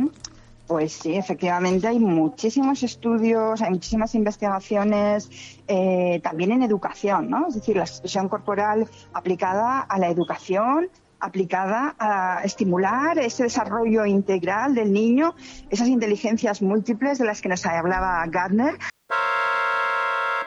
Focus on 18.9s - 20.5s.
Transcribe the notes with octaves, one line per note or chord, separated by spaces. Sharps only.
A#4 C5 C#5 E5 F5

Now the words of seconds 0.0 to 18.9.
Pues sí, efectivamente hay muchísimos estudios, hay muchísimas investigaciones, eh, también en educación, ¿no? Es decir, la expresión corporal aplicada a la educación, aplicada a estimular ese desarrollo integral del niño, esas inteligencias múltiples de las que nos hablaba Gardner.